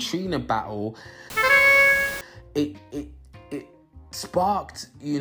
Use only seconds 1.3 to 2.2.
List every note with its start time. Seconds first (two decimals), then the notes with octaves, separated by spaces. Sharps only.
1.37 A4
1.43 C5
1.50 C#5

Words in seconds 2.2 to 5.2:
it it sparked you